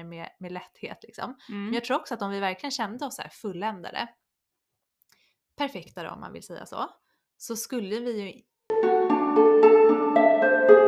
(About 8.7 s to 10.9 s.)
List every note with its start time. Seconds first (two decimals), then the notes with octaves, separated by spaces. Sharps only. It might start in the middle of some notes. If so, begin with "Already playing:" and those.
Already playing: A4
8.83 F#4
9.10 D4
9.36 A4
9.63 A4
9.89 D4
10.16 E5
10.42 C5
10.68 G#4